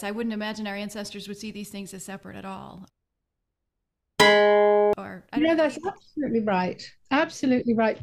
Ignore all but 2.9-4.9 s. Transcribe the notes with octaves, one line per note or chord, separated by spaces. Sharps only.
G#3 B5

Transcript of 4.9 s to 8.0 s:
Or I no, that's absolutely right. Absolutely right.